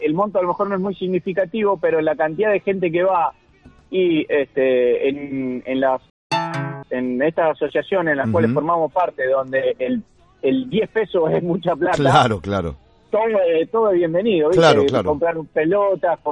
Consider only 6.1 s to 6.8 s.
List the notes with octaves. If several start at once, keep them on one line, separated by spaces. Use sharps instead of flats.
E3 A5
C#3